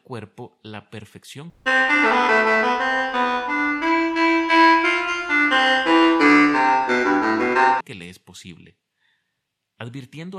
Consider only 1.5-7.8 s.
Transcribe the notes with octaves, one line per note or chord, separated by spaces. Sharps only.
C4
D4
A3
B3
A3
A3
B3
C4
B3
D4
E4
E4
E4
F4
F4
D4
C4
E3
D3
C3
B2
G2
A2
B2
C3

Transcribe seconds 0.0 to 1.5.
cuerpo la perfección